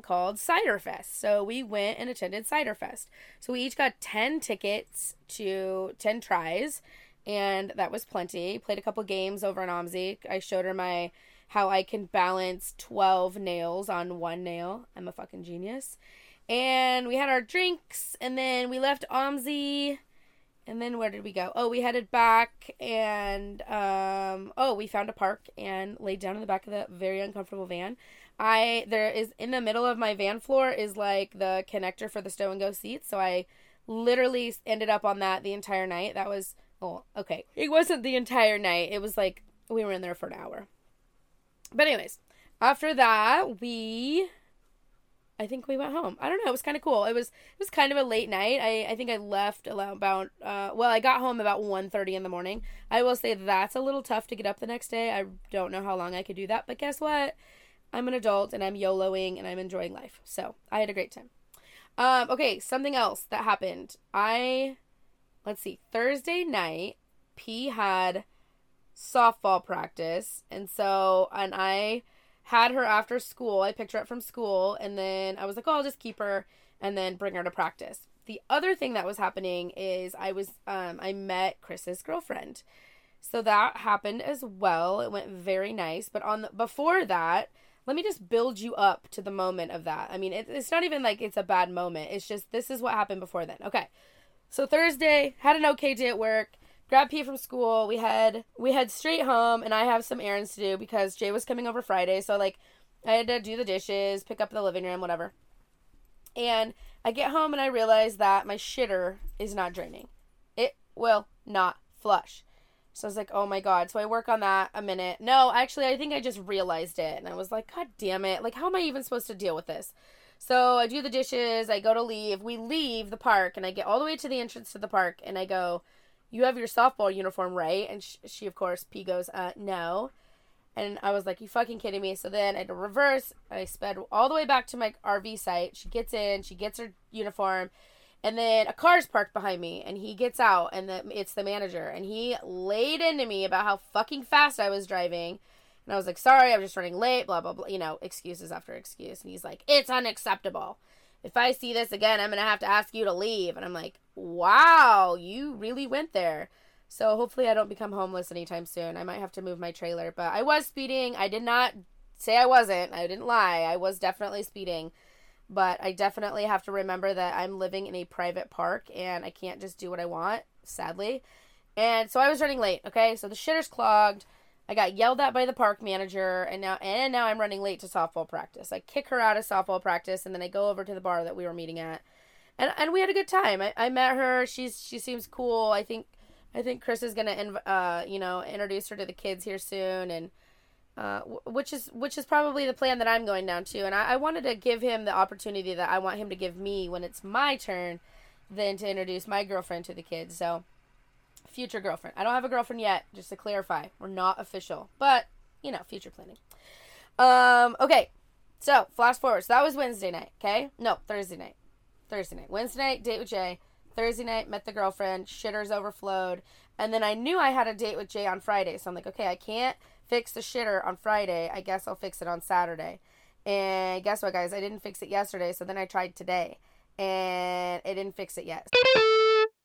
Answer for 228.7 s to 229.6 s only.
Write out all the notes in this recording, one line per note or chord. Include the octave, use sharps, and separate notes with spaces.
B4
C5
A4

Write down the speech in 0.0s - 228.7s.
called Cider Fest. So we went and attended Cider Fest. So we each got 10 tickets to 10 tries and that was plenty. Played a couple games over in OMSI. I showed her my how I can balance 12 nails on one nail. I'm a fucking genius. And we had our drinks and then we left OMSI and then where did we go? Oh, we headed back and um oh, we found a park and laid down in the back of the very uncomfortable van. I there is in the middle of my van floor is like the connector for the stow and go seats, so I literally ended up on that the entire night. That was oh, okay. It wasn't the entire night. It was like we were in there for an hour. But anyways, after that, we I think we went home. I don't know. It was kind of cool. It was it was kind of a late night. I, I think I left about uh, well, I got home about 1.30 in the morning. I will say that's a little tough to get up the next day. I don't know how long I could do that, but guess what? I'm an adult and I'm YOLOing and I'm enjoying life. So I had a great time. Um, okay, something else that happened. I let's see, Thursday night, P had softball practice, and so and I had her after school. I picked her up from school and then I was like, oh, I'll just keep her and then bring her to practice. The other thing that was happening is I was um, I met Chris's girlfriend. So that happened as well. It went very nice, but on the, before that, let me just build you up to the moment of that. I mean, it, it's not even like it's a bad moment. It's just this is what happened before then. Okay. So Thursday, had an okay day at work grabbed P from school. We head we head straight home, and I have some errands to do because Jay was coming over Friday. So like, I had to do the dishes, pick up the living room, whatever. And I get home and I realize that my shitter is not draining. It will not flush. So I was like, oh my god. So I work on that a minute. No, actually, I think I just realized it. And I was like, god damn it. Like, how am I even supposed to deal with this? So I do the dishes. I go to leave. We leave the park and I get all the way to the entrance to the park and I go, you have your softball uniform right? And sh- she of course p goes uh no. And i was like you fucking kidding me? So then i had to reverse. I sped all the way back to my rv site. She gets in she gets her uniform and then a car's parked behind me and he gets out and the, it's the manager and he laid into me about how fucking fast i was driving. And i was like sorry i'm just running late blah blah blah you know excuses after excuse. And he's like it's unacceptable if I see this again, I'm going to have to ask you to leave. And I'm like, wow, you really went there. So hopefully I don't become homeless anytime soon. I might have to move my trailer. But I was speeding. I did not say I wasn't. I didn't lie. I was definitely speeding. But I definitely have to remember that I'm living in a private park and I can't just do what I want, sadly. And so I was running late, okay? So the shitter's clogged. I got yelled at by the park manager, and now and now I'm running late to softball practice. I kick her out of softball practice, and then I go over to the bar that we were meeting at, and and we had a good time. I, I met her. She's she seems cool. I think I think Chris is gonna uh you know introduce her to the kids here soon, and uh which is which is probably the plan that I'm going down to. And I, I wanted to give him the opportunity that I want him to give me when it's my turn then to introduce my girlfriend to the kids. So, future girlfriend. I don't have a girlfriend yet, just to clarify. We're not official, but you know, future planning. Um, okay. So, flash forward. So that was Wednesday night, okay? No, Thursday night. Thursday night. Wednesday night, date with Jay. Thursday night, met the girlfriend. Shitters overflowed. And then I knew I had a date with Jay on Friday. So I'm like, okay, I can't fix the shitter on Friday. I guess I'll fix it on Saturday. And guess what, guys? I didn't fix it yesterday. So then I tried today. And it didn't fix it yet.